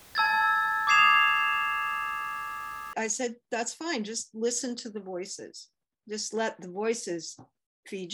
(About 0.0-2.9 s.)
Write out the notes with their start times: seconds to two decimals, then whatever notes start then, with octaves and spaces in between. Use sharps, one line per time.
0.15 A5 E6 G#6 A6
0.87 D6 D#6 G#6 C7 E7 F7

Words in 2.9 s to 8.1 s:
I said, that's fine. Just listen to the voices. Just let the voices feed